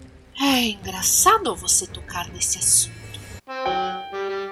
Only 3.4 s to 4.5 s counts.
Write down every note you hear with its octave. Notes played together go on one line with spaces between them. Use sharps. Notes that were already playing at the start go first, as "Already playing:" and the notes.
C4
F#3 G5
G3
G3